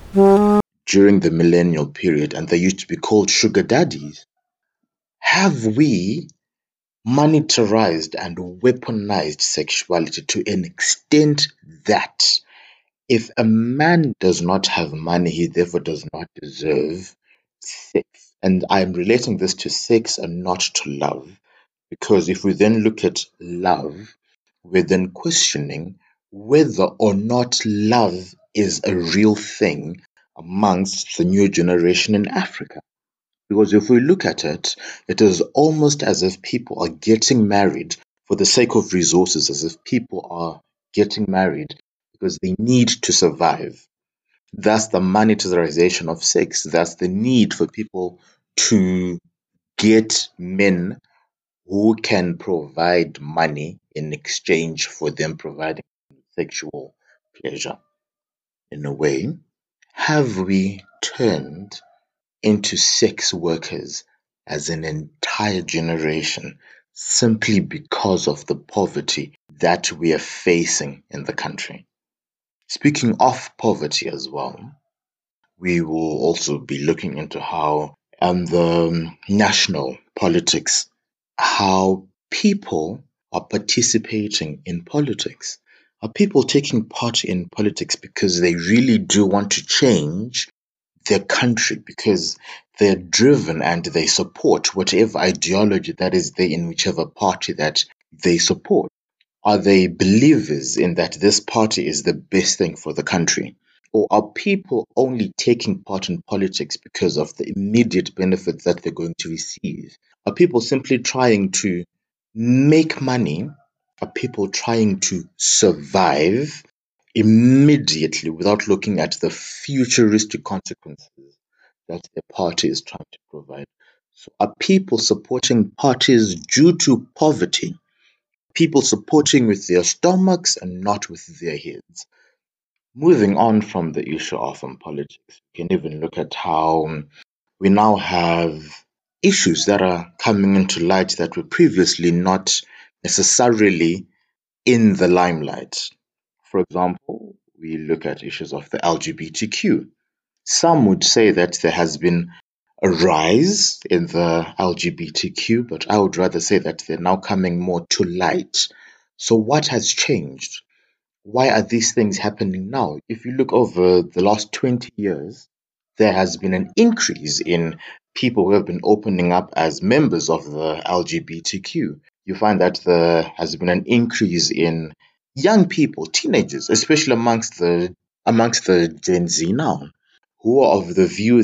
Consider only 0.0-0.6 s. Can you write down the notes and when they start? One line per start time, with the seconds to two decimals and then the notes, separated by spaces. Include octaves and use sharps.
0.14 G3
0.37 G#3